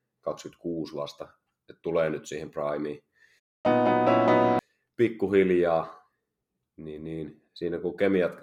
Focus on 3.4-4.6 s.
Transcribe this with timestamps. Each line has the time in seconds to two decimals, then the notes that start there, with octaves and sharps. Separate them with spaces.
3.65 A#2 B3 D#4
3.85 F#3 B3 D#4
4.06 A#2 C#4 E4
4.27 F#3 B3 D#4